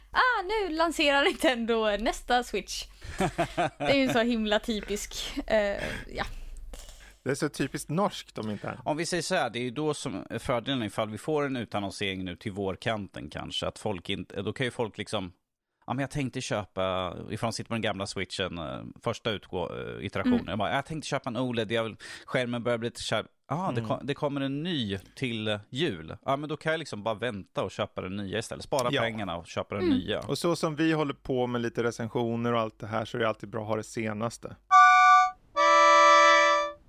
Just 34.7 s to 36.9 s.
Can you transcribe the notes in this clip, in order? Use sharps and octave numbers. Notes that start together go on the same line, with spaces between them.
F#5 D6
E4 D5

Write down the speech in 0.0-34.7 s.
Ah, nu lanserar Nintendo nästa switch. Det är ju så himla typisk, eh, ja. Det är så typiskt norskt om inte Om vi säger så här, det är ju då som fördelen ifall vi får en utannonsering nu till vårkanten kanske, att folk inte, då kan ju folk liksom, ja men jag tänkte köpa, de sitter på den gamla switchen, eh, första utgå, eh, iterationen, Mm. jag, bara, jag tänkte köpa en OLED, jag vill, skärmen börjar bli lite kärv. Ja, det, Mm. kom, det kommer en ny till jul. Ja, men då kan jag liksom bara vänta och köpa den nya istället. Spara Ja. pengarna och köpa den Mm. nya. Och så som vi håller på med lite recensioner och allt det här så är det alltid bra att ha det senaste.